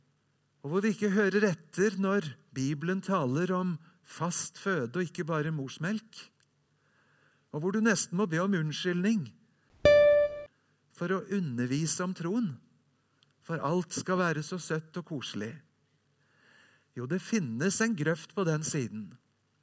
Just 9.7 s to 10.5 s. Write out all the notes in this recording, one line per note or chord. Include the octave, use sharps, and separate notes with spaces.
D5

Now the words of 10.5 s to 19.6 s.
for å undervise om troen. For alt skal være så søtt og koselig. Jo, det finnes en grøft på den siden.